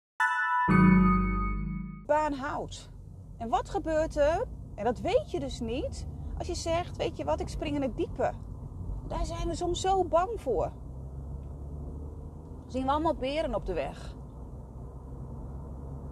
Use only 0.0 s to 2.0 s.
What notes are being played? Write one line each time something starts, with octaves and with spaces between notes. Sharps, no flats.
A5 B5 E6 F#6 A6
G1 D#3 F#3 G#3 D#6 C#7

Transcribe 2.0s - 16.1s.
baan houdt? En wat gebeurt er, en dat weet je dus niet, als je zegt, weet je wat, ik spring in het diepe. Daar zijn we soms zo bang voor. Zien we allemaal beren op de weg.